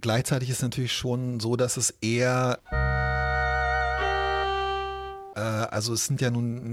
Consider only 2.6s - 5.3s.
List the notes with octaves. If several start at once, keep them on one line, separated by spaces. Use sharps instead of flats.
C2 A#4 D#5 F#5
G4